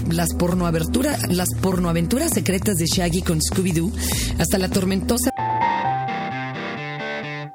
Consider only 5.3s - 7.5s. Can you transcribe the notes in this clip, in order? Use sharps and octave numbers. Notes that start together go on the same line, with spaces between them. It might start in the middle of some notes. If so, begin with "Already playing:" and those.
Already playing: G5
A#2 A5
A5
G3 D4 F4 C5 A#5
C3 G5
E3 G3 A#3
C3
E3 G3 A#3
D3
A3 D4
D3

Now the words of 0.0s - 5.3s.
las, pornoaventura- las pornoaventuras secretas de Shaggy con Scooby-Doo hasta la tormentosa